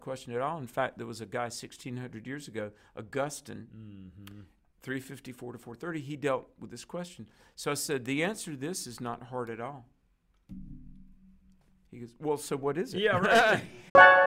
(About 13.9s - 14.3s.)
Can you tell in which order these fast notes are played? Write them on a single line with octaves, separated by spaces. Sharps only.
C#5 F#5 A5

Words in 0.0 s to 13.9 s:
question at all. In fact, there was a guy 1600 years ago, Augustine, 354 to 430, he dealt with this question. So I said, The answer to this is not hard at all. He goes, Well, so what is it? Yeah, right.